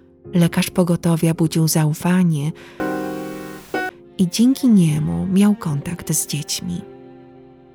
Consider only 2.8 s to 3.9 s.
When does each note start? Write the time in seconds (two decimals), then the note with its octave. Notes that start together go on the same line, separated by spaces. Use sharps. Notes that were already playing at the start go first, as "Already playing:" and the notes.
Already playing: D#3 G3 C4 F#4
3.74 F#4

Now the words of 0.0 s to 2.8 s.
Lekarz pogotowia budził zaufanie